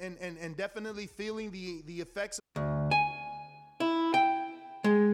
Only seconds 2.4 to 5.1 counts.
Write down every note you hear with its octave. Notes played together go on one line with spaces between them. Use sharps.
D2
G#5
E4
G5
G#3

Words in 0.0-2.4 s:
and and, and definitely feeling the the effects